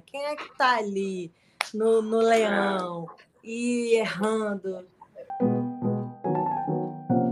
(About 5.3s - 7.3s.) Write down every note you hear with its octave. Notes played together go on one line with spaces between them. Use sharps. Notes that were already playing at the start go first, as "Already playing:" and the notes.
Already playing: G5
B2 G#3 B3
B2 G#3 B3
D#3 F#3 B3 G#5
A5
A5
G#5
G5
D#3 F#3 B3
C3 F3 A#3 C#4 F#5